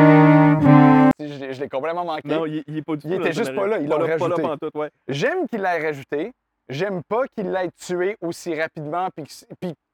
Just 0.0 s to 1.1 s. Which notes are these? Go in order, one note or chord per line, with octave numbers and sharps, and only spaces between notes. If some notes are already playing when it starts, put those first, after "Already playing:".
Already playing: D#3 D4
D3 C4 D4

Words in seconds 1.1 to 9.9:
Je l'ai- je l'ai complètement manqué? Non, il, il est pas du tout. Il était juste pas là, pas là rajouté. ouais. J'aime qu'il l'ait rajouté. J'aime pas qu'il l'ait tué aussi rapidement puis que, puis